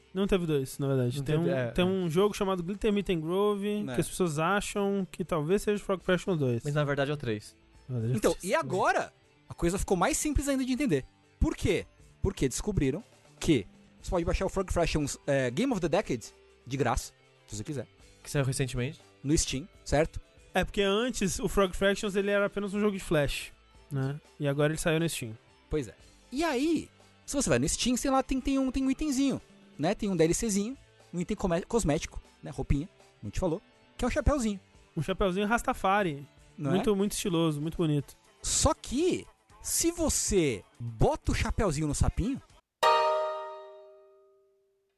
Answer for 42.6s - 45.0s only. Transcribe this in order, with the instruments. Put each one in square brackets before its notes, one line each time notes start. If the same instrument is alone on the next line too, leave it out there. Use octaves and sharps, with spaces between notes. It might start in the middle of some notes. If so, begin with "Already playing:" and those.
[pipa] G4 A#4 D#5